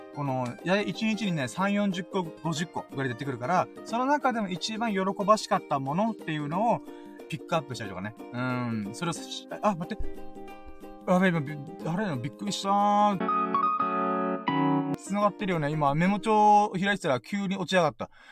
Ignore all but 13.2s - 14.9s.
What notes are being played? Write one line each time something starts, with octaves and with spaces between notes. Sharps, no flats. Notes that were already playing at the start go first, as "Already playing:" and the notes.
Already playing: F#3 A3 C#4
D#6
C#6
D#6
F#3 A3 C#4 D#6
D#3 F#3 C#4 B5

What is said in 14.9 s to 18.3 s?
繋がってるよね。今、メモ帳開いてたら急に落ち上がった。